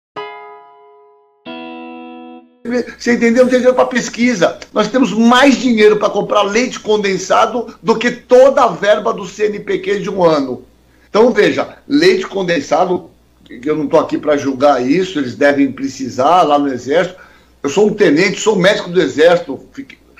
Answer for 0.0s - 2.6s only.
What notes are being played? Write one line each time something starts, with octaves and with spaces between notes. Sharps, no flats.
G#4 F5 B5
B3 E4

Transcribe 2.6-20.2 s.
Você entendeu? Não tem dinheiro para pesquisa. Nós temos mais dinheiro para comprar leite condensado do que toda a verba do CNPq de um ano. Então, veja, leite condensado, eu não estou aqui para julgar isso, eles devem precisar lá no Exército. Eu sou um tenente, sou médico do Exército, fiquei...